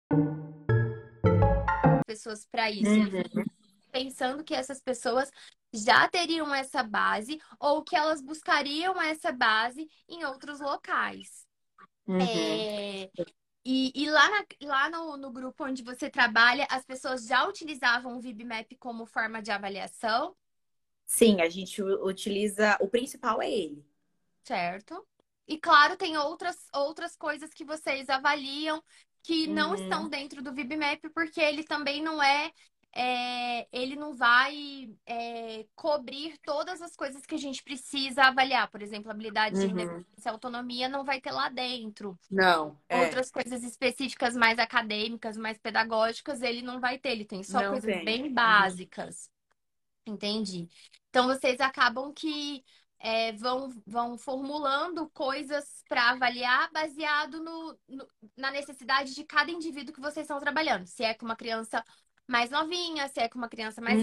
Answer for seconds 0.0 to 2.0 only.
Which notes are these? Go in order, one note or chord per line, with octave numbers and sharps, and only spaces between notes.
D#3 D4
A#2 A4 G#6
G#2 F3 A4 B6
A1 C#5 G#5
A5 C6 F6 A#6
D#3 E3 A#3 C4 C#4 C5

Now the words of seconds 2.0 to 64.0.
pessoas para isso. Uhum. pensando que essas pessoas já teriam essa base ou que elas buscariam essa base em outros locais. Uhum. É, E, e lá, na- lá no, no grupo onde você trabalha, as pessoas já utilizavam o VibMap como forma de avaliação, Sim, a gente utiliza. O principal é ele. Certo? E claro, tem outras, outras coisas que vocês avaliam que não Uhum. estão dentro do VibMap, porque ele também não é, é, ele não vai é, cobrir todas as coisas que a gente precisa avaliar. Por exemplo, habilidade de Uhum. independência e autonomia não vai ter lá dentro. Não, é. Outras coisas específicas, mais acadêmicas, mais pedagógicas, ele não vai ter. Ele tem só Não coisas tem. bem básicas. Entendi. Então, vocês acabam que é, vão, vão formulando coisas para avaliar baseado no, no- na necessidade de cada indivíduo que vocês estão trabalhando. Se é com uma criança mais novinha, se é com uma criança mais uhum.